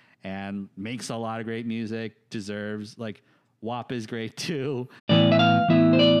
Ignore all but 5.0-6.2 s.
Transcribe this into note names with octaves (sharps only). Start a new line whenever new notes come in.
A2 E3 B3 E4 D5
E5
F5
A2 E3 B3 E4 E5
C5
D5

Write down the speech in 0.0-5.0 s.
and makes a lot of great music. Deserves like WAP is great too.